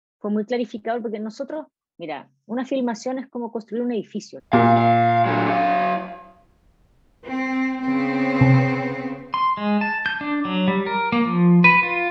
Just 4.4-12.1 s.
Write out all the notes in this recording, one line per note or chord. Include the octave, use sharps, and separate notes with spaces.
A#2 F5
F5
D3 F#3
F#3 F5
C4
C#3 B3 C4
C3
C6
G#3
A5
G6
D4
F#3
G3
A#4
A#3
F3
B4
F4